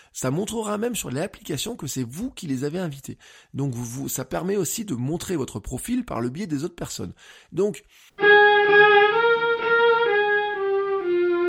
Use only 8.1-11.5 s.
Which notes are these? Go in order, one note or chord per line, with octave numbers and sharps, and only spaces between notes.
G#4
G#4
A#4
A#4
G#4
G4
F4